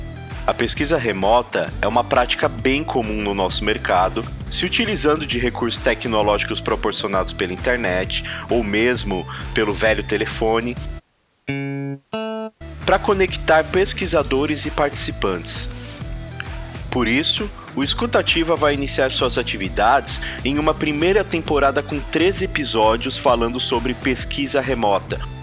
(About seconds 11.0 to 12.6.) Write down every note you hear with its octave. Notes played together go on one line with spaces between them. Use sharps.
C#3
A3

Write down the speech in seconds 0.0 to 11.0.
A pesquisa remota é uma prática bem comum no nosso mercado, se utilizando de recursos tecnológicos proporcionados pela internet ou mesmo pelo velho telefone